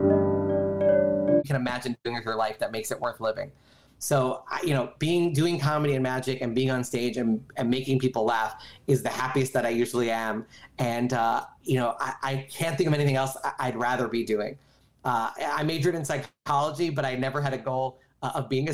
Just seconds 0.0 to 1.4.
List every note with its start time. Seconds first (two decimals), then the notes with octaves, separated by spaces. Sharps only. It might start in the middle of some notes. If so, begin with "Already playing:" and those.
Already playing: A1 G2 D3 G3 D5
0.10 D#5
0.50 D5
0.81 D5
0.89 C#5
1.28 D3 F3 D5